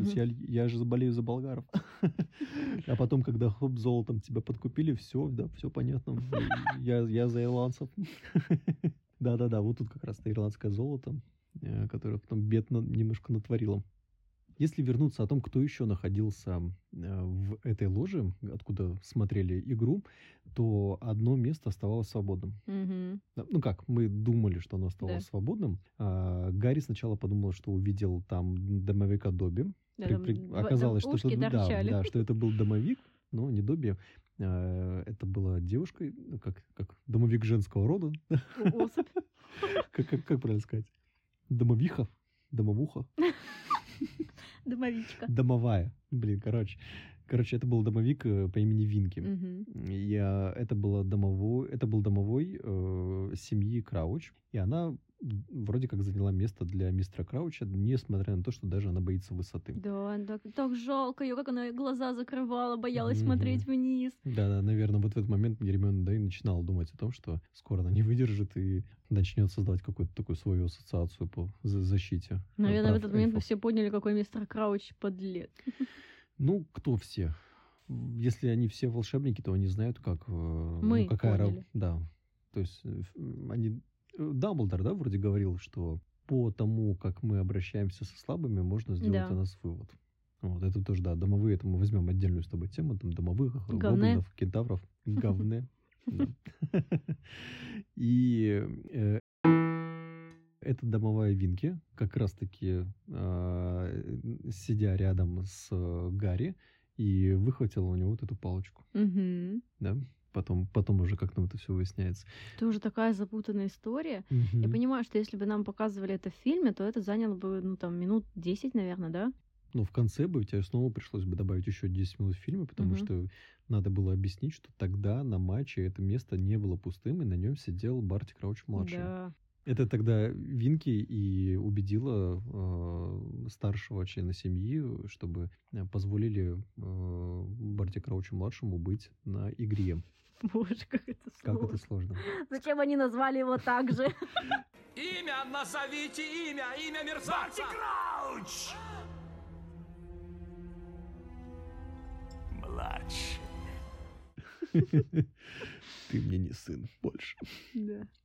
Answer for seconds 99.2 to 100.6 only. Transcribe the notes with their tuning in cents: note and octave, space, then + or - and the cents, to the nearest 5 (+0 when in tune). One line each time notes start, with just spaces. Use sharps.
E3 -15